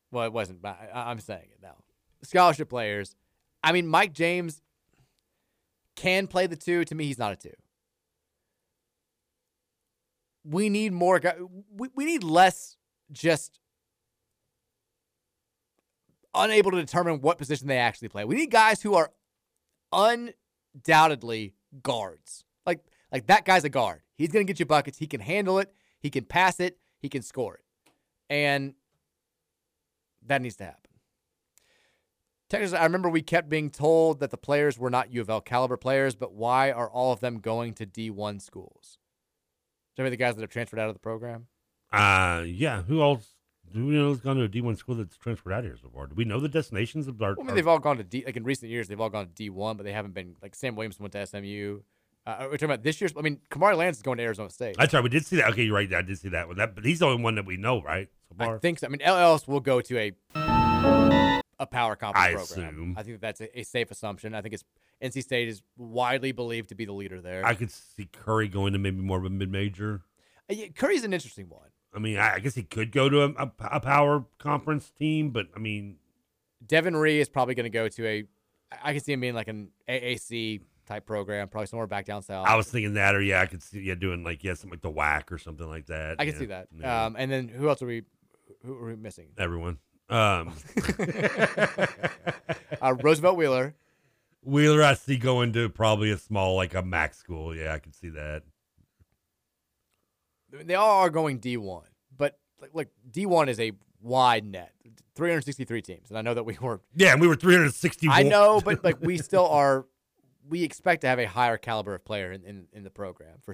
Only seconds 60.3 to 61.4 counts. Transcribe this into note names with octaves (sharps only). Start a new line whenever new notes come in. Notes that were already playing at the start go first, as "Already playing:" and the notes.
D#3 E6
F1 A#1 A5
A3 C#4 C#5
B4 A5 A#5